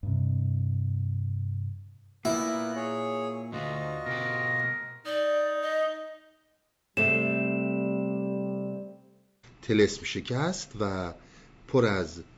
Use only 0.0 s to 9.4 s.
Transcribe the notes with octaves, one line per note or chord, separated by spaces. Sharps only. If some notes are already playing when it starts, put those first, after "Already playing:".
G2 C3
A#2 B3 E4 A#4 F#6
G#4 C#5
D2 A3 F4 F#4 D#5
B2 G4 A#4
D#4 D5
D#5
C3 G3 A3 E7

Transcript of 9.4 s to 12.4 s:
تلسم شکست و پر از